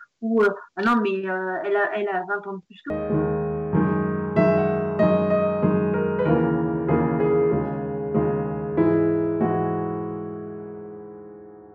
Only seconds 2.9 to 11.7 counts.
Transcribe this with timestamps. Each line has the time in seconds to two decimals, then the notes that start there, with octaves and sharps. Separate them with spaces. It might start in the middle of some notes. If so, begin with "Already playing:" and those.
Already playing: D#2 D#3 G#3 D#5
3.10 D#2 D#3 G#3
3.73 F#2 D#3 G#3
4.36 F#2 D#3 G#3 E5
4.57 F#5
4.99 F#2 D#3 G#3 D#5
5.30 D#5
5.62 F#2 D#3 G#3
5.94 A#4
6.19 B4
6.25 D#2 C#3 E3 A#3 A#4
6.88 D#2 C#3 E3 A#3 G#4
7.20 G#4
7.51 D#2 C#3 G#3
8.14 D#2 C#3 G#3
8.77 G#2 E3 G#3 E4
9.40 G#2 E3 G#3 F#4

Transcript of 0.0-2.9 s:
Ou euh, ah non mais euh, elle a elle a 20 ans de plus que